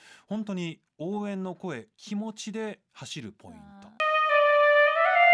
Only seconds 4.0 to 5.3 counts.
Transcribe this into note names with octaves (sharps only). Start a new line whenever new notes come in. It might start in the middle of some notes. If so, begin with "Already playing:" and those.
Already playing: D#5
D5
D#5
E5
F#5
F5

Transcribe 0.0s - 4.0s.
本当に応援の声気持ちで走るポイント。